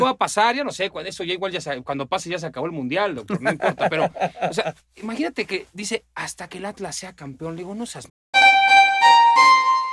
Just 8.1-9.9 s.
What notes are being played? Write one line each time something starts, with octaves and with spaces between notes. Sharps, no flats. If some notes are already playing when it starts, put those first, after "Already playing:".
G5
G5
A#5
C6